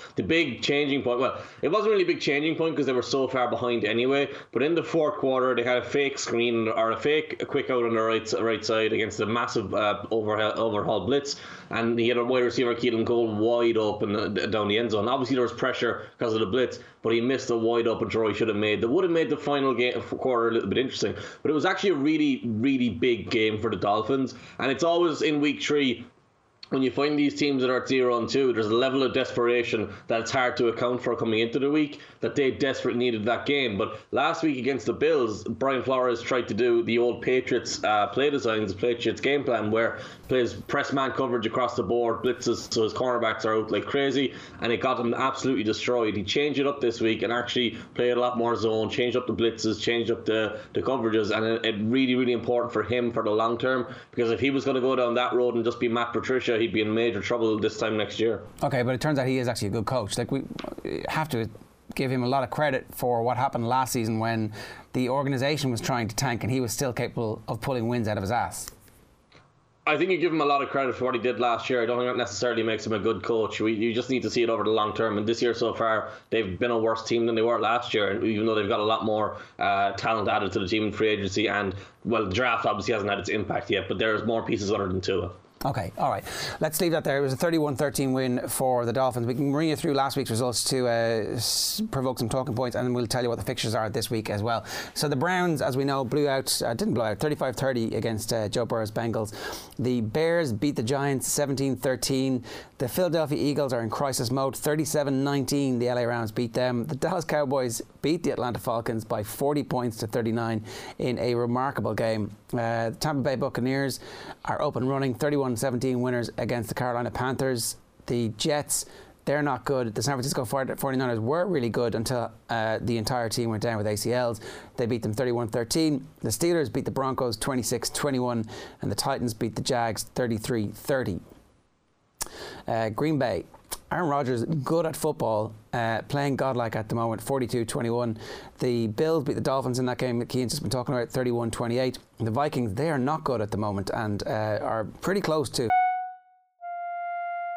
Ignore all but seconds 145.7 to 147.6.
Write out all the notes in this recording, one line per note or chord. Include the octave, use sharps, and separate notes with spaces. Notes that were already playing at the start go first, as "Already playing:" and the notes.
Already playing: F#5
F5